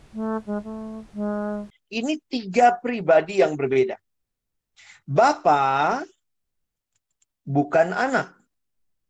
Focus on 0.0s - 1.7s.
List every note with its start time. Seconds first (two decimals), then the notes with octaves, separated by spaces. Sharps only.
0.14 A3
0.46 G#3
0.64 A3
1.14 G#3